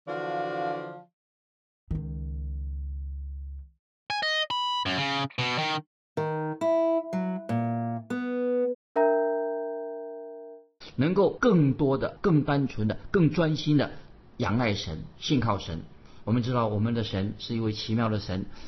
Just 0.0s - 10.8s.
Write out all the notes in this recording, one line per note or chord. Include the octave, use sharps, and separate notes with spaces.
D3 E3 F3 F#4 D5 F5
C#2 D#3
G#5
D#5
B5
F#2
C#3
B2
D#3
D#3
E4
F#3
A#2
B3
D4 A#4 E5 G5 A#5 G6